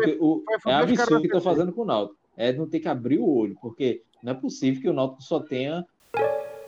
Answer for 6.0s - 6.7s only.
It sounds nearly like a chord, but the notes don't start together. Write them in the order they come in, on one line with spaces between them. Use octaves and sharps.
A#4 G#5 A4 C#5 D5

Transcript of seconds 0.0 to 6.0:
vai, o, é absurdo que estou fazendo com o Náutico. É não ter que abrir o olho, porque não é possível que o Náutico só tenha,